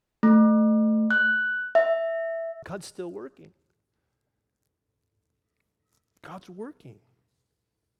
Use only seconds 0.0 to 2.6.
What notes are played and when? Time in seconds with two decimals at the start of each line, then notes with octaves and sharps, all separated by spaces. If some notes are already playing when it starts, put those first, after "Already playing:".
0.23 A3
1.11 F#6
1.75 E5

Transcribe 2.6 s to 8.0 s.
God's still working. God's working.